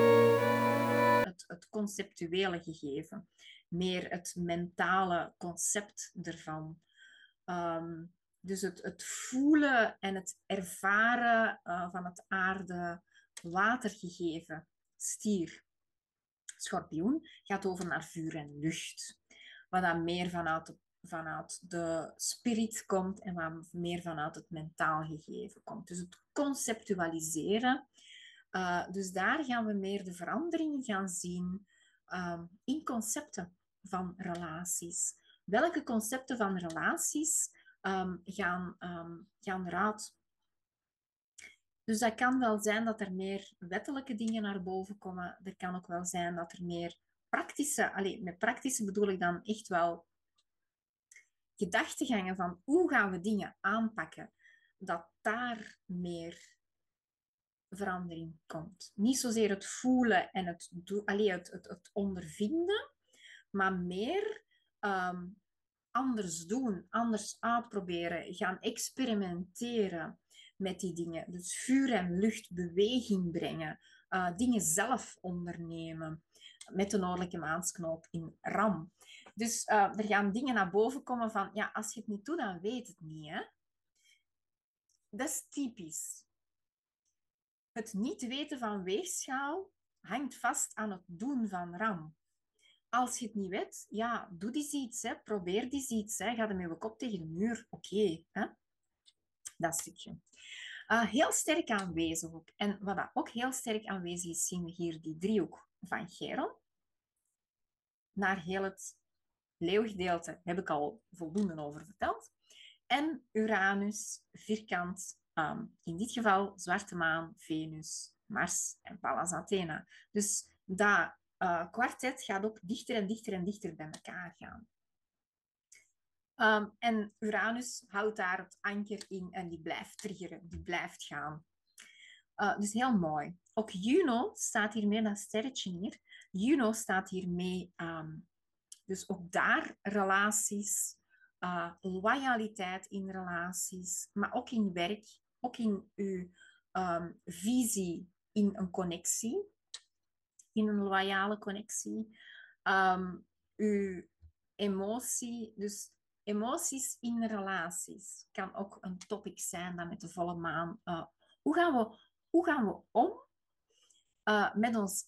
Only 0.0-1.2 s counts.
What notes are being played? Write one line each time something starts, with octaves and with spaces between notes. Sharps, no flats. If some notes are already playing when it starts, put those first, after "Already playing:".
Already playing: A#2 A#3 D4 A#4 C#5
A#2 A#3 C#4 E4 B4 D5
B4 D5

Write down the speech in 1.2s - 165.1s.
het, het conceptuele gegeven, meer het mentale concept ervan. Um, dus het, het voelen en het ervaren uh, van het aarde watergegeven stier. Schorpioen gaat over naar vuur en lucht. Wat dan meer vanuit de vanuit de spirit komt en wat meer vanuit het mentaal gegeven komt. Dus het conceptualiseren. Uh, dus daar gaan we meer de veranderingen gaan zien um, in concepten van relaties. Welke concepten van relaties um, gaan, um, gaan eruit? Dus dat kan wel zijn dat er meer wettelijke dingen naar boven komen. Er kan ook wel zijn dat er meer praktische, allez, met praktische bedoel ik dan echt wel gedachtegangen van hoe gaan we dingen aanpakken, dat daar meer verandering komt. Niet zozeer het voelen en het, allee, het, het, het ondervinden, maar meer ehm, anders doen, anders uitproberen, gaan experimenteren met die dingen. Dus vuur en lucht, beweging brengen, uh, dingen zelf ondernemen met de noordelijke maansknoop in Ram. Dus uh, er gaan dingen naar boven komen van, ja, als je het niet doet, dan weet het niet. Hè? Dat is typisch. Het niet weten van weegschaal hangt vast aan het doen van Ram. Als je het niet weet, ja, doe eens iets. Hè. Probeer eens iets. Hè. Ga er met je kop tegen de muur. Oké. Okay, dat stukje. Uh, heel sterk aanwezig ook. En wat dat ook heel sterk aanwezig is, zien we hier die driehoek van Geron. Naar heel het leeuwgedeelte heb ik al voldoende over verteld. En Uranus, vierkant, um, in dit geval zwarte maan, Venus, Mars en Pallas Athena. Dus dat uh, kwartet gaat ook dichter en dichter en dichter bij elkaar gaan. Um, en Uranus houdt daar het anker in en die blijft triggeren, die blijft gaan. Uh, dus heel mooi. Ook Juno staat hier mee, dat sterretje hier. Juno staat hier mee. Um, dus ook daar relaties, uh, loyaliteit in relaties, maar ook in werk, ook in uw um, visie in een connectie, in een loyale connectie. Um, uw emotie, dus emoties in relaties kan ook een topic zijn dan met de volle maan. Uh, hoe, gaan we, hoe gaan we om uh, met ons